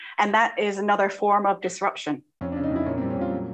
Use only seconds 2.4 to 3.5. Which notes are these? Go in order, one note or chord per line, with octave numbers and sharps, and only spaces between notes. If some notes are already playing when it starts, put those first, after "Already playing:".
F2 C#4
D4
C#3
D#4
F2 E4
A#2 C#4
C4
G3
C#4
A#2 F4
F#3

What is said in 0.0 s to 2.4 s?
and that is another form of disruption.